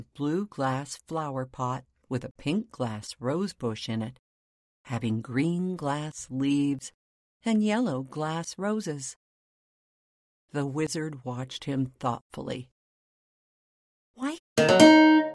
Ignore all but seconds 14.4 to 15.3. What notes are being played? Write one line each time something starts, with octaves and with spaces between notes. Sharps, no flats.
D#3
F#3
D#4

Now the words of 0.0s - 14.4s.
blue glass flower pot with a pink glass rose bush in it, having green glass leaves and yellow glass roses. The wizard watched him thoughtfully. Why